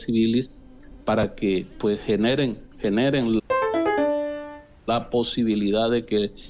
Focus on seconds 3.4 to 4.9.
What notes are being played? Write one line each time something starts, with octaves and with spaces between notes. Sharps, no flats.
C5
A4
E4
G#4
D4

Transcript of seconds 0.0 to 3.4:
civiles para que pues generen generen